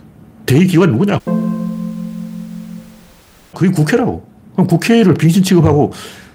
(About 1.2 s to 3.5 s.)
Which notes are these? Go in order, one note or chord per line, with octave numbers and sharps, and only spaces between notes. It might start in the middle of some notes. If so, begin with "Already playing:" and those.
F3 A3 C5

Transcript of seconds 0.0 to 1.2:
대의기관 누구냐?